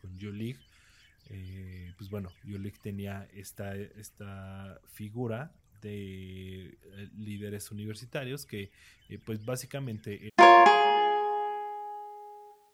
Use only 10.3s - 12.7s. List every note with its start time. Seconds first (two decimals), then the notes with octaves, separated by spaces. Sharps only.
10.39 F4 A#4 C#5
10.66 G#4